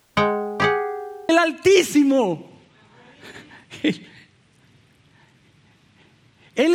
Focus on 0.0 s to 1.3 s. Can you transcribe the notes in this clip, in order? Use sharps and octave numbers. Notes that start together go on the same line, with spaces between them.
G#3 F#5 G5
G4 G#4 F#5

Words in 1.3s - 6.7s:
el Altísimo. Él